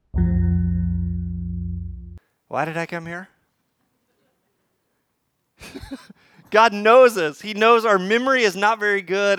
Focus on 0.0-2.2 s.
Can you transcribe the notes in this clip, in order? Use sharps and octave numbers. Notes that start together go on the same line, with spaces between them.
B1 F2 F3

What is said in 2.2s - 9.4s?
Why did I come here? God knows us. He knows our memory is not very good.